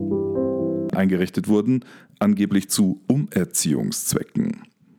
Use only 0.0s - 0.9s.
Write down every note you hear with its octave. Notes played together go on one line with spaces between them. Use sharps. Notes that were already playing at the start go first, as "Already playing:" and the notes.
Already playing: G2 E3
G3
C4
E3